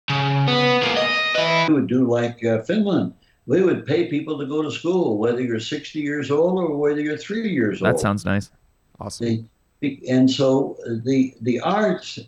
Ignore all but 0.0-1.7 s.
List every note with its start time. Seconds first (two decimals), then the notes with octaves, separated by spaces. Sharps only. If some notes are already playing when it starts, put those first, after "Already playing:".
0.10 C#3
0.48 B3
0.83 G#3 A#3
0.96 D#5
1.34 E4 B4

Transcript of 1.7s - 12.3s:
would do like uh, Finland. We would pay people to go to school, whether you're 60 years old or whether you're three years old. That sounds nice. Awesome. The, the- and so uh, the the arts